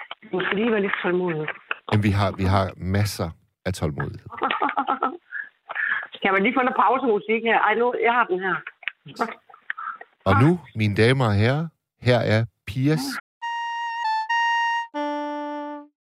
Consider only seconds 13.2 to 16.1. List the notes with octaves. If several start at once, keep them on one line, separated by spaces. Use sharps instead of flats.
A#5
A5
A#5
D4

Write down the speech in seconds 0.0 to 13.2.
du skal lige være lidt tålmodig. Men vi har, vi har masser af tålmodighed. Kan man lige få noget pausemusik her? Ej, nu, jeg har den her. Og nu, mine damer og herrer, her er Pias